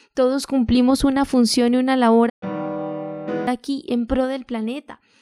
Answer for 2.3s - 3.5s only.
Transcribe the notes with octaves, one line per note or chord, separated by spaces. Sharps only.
D#3 G3 B3
E3 G#3 B3